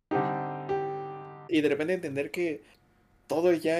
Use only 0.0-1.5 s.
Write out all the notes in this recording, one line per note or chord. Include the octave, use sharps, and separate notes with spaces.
D3 G3 C4 D#4 G4
G4